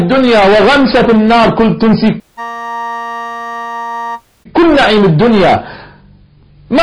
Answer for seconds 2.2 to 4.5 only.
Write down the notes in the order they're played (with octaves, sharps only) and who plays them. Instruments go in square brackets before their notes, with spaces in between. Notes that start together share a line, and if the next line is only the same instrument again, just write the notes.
[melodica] A#3 A#5